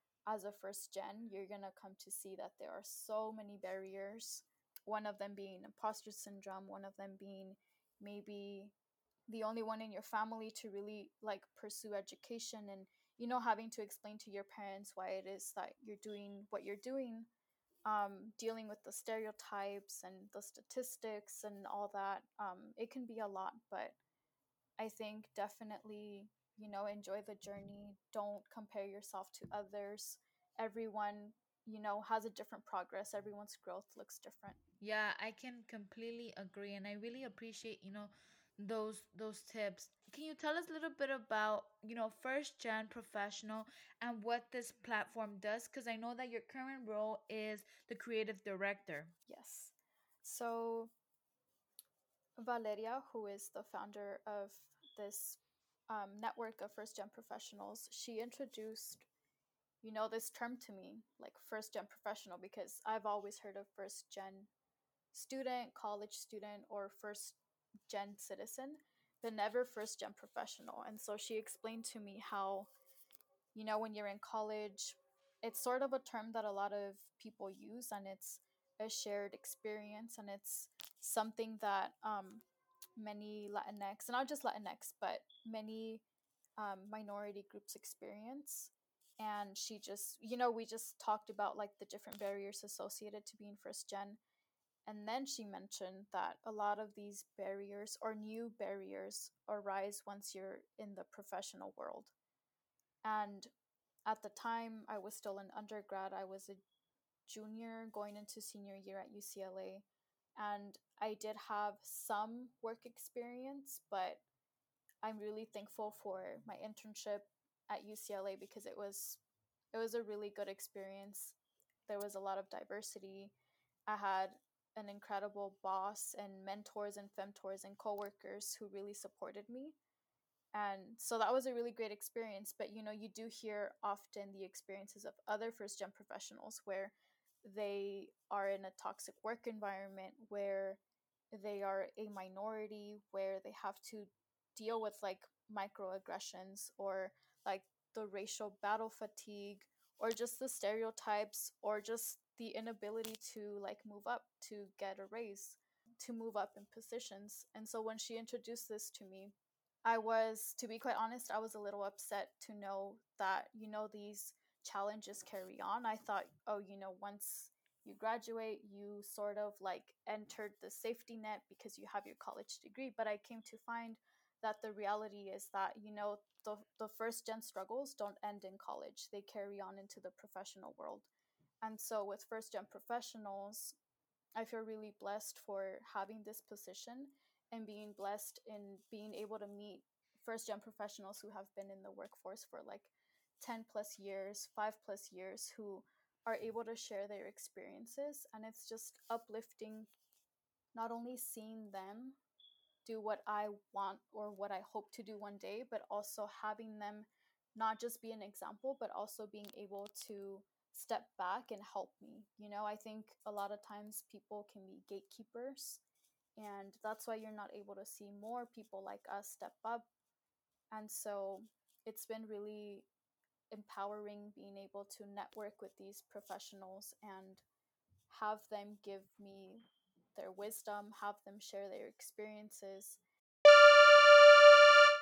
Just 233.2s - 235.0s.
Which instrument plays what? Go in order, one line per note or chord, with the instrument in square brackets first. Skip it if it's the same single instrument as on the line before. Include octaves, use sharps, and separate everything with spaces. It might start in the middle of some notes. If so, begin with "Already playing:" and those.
[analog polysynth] D5 F6